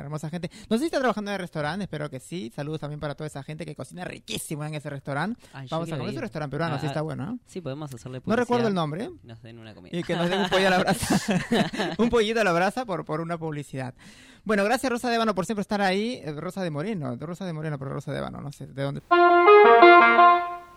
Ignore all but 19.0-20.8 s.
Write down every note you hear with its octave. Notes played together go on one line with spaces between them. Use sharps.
F4
F4
G#4
A#3
F4
A#3
F4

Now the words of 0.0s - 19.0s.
hermosa gente. No sé si está trabajando en el restaurante, espero que sí. Saludos también para toda esa gente que cocina riquísimo en ese restaurante. Ay, Vamos a comer ir. restaurante peruano, Ah, sí está bueno, ¿eh? Sí, podemos hacerle No recuerdo el publicidad. nombre. Nos den una comida. Y que nos den un pollo a la brasa. un pollito a la brasa por, por una publicidad. Bueno, gracias Rosa de Ébano por siempre estar ahí. Eh, Rosa de Moreno, Rosa de Moreno, pero Rosa de Ébano, no sé de dónde